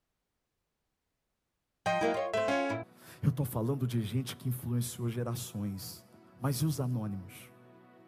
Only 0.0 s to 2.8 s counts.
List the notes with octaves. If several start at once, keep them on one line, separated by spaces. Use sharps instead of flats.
F3 D#5 G5
F#3 A#3 E4
F4 C#5
A3 C4 E5
C#4 F4 C#5
A#2 E4